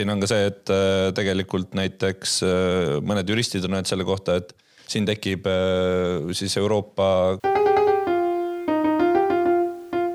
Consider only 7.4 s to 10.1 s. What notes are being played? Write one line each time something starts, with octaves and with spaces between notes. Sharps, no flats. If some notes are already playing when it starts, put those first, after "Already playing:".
G4
G#4
G4
G#4
G4
F4
D#4
D#4
F4
G4
F4
F4
F4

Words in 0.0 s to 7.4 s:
siin on ka see, et äh, tegelikult näiteks äh, mõned juristid on öelnud selle kohta, et siin tekib siis Euroopa